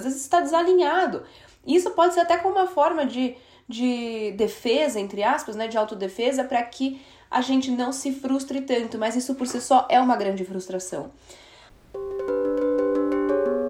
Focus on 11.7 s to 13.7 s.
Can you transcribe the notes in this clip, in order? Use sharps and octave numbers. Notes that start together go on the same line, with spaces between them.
G4 C5
G4
C5
D4 B4
D4
C5
D4 B4
G4 C5
D4 C5
G4 C5
G#4 C#5
B3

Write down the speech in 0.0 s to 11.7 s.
Às vezes está desalinhado. E isso pode ser até como uma forma de, de defesa, entre aspas, né? De autodefesa, para que a gente não se frustre tanto. Mas isso por si só é uma grande frustração.